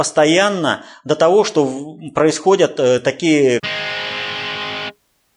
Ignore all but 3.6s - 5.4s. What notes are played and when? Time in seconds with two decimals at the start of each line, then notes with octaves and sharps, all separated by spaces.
3.64 G#3 C4